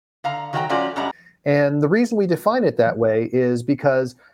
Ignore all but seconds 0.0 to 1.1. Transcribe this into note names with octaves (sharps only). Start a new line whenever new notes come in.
D3 F5 A#5
D#3 F#3 A4 F5 G5 A#5
F3 A3 C#4 F4 F#4 D5
F#2 G3 G#3 D4 A#5